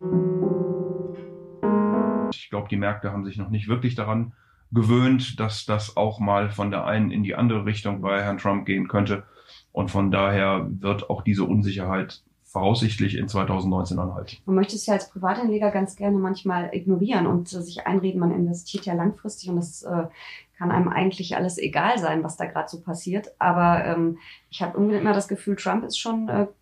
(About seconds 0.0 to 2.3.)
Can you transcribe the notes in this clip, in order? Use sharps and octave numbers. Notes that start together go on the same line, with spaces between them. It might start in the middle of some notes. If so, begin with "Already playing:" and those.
Already playing: E3 F#3
E3 F#3
F3 G3
G#3 A#3
A3 B3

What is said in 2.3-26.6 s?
Ich glaube, die Märkte haben sich noch nicht wirklich daran gewöhnt, dass das auch mal von der einen in die andere Richtung bei Herrn Trump gehen könnte. Und von daher wird auch diese Unsicherheit voraussichtlich in 2019 anhalten. Man möchte es ja als Privatanleger ganz gerne manchmal ignorieren und äh, sich einreden, man investiert ja langfristig und das äh, kann einem eigentlich alles egal sein, was da gerade so passiert. Aber ähm, ich habe unbedingt mal das Gefühl, Trump ist schon äh,